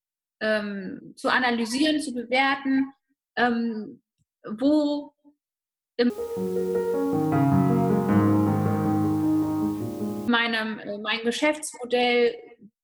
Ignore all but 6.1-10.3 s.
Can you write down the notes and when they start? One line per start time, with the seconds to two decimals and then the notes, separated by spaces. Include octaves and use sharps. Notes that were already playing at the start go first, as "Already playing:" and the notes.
Already playing: G#4
6.18 A#4
6.36 F#3
6.56 A#4
6.75 A#4
6.94 C#4
7.13 D#3
7.32 C#3
7.51 F#2
7.70 A#3
7.90 G#3
8.09 G#2
8.28 G#2
8.47 D#3
8.66 D#3
8.85 D#3
9.03 G#3
9.23 D#4
9.42 D#4
9.62 G#3
9.80 A#2
10.00 G#3